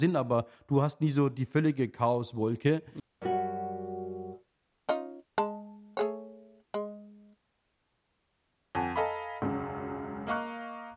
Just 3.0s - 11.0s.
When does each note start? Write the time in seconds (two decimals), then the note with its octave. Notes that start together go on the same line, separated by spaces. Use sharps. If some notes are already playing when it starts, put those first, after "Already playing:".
3.22 F#2 G3 F#4
4.89 C#4 D#4 F4
5.38 G#3 A5
5.97 A3 G#4 C#5
6.74 G#3
8.75 F2 F#5 G#5 A5
8.96 A4 D#5 F5 G#5 A#5 B5
9.42 E1 C#2 F#2
10.27 A#3 D#5 F5 C#6 F#6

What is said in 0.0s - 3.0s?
Sinn, aber du hast nie so die völlige Chaoswolke,